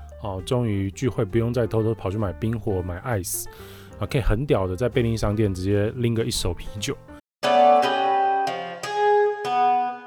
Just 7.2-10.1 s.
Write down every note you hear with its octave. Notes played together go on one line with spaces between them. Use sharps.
A3 B3 C#4 D5
C#4 G4 B4 D#5
F3
G#4
B3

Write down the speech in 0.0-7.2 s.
哦，终于聚会不用再偷偷跑去买冰火、买 ice 啊，可以很屌的在便利商店直接拎个一手啤酒，